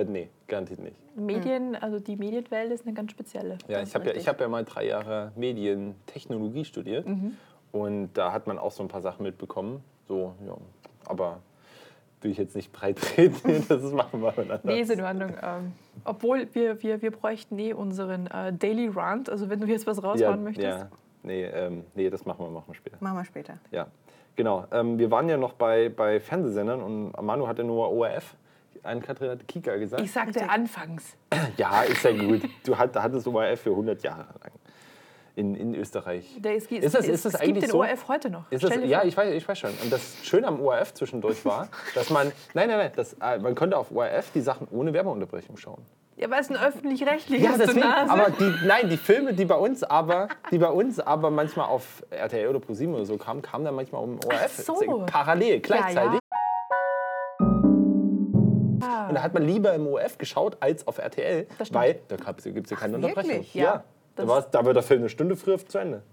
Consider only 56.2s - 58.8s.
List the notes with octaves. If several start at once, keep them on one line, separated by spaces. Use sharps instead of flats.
F#5 G#5 A#5
C#5 F#5 B5 F#6 A6
A#1 C3 F#3 G3 A3 D#6
G3 G#3 C4 D4
A2 C3 F3 F#3 G#3